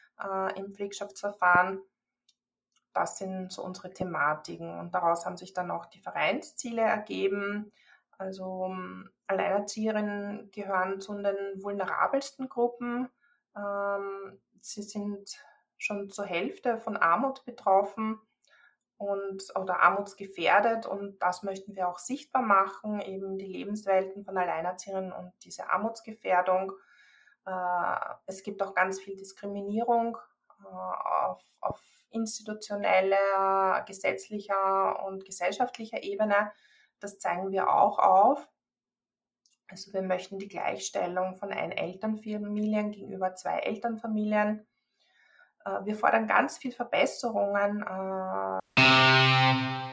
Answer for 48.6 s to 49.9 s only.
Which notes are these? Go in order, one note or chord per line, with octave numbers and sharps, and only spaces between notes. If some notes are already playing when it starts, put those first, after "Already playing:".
C3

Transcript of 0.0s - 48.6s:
äh, im Pflegschaftsverfahren. Das sind so unsere Thematiken und daraus haben sich dann auch die Vereinsziele ergeben. Also ähm, Alleinerzieherinnen gehören zu den vulnerabelsten Gruppen. Ähm, sie sind schon zur Hälfte von Armut betroffen und oder armutsgefährdet und das möchten wir auch sichtbar machen, eben die Lebenswelten von Alleinerzieherinnen und diese Armutsgefährdung. Äh, es gibt auch ganz viel Diskriminierung äh, auf, auf institutioneller, gesetzlicher und gesellschaftlicher Ebene. Das zeigen wir auch auf. Also wir möchten die Gleichstellung von Ein-Elternfamilien gegenüber zwei Elternfamilien. Äh, wir fordern ganz viel Verbesserungen